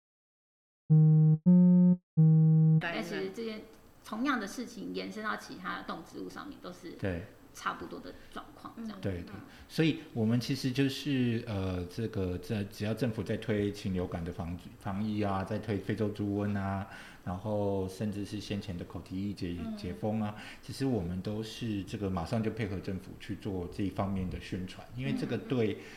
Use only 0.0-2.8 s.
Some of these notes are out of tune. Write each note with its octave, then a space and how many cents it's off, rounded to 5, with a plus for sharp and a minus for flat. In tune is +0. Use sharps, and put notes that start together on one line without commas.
D#3 +0
F3 +45
D#3 +30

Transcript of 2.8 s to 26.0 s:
但是这些同样的事情延伸到其他的动植物上面，都是对。差不多的状况，这样。对对，所以我们其实就是呃，这个在只要政府在推禽流感的防防疫啊，在推非洲猪瘟啊，然后甚至是先前的口蹄疫解解封啊，其实我们都是这个马上就配合政府去做这一方面的宣传，因为这个对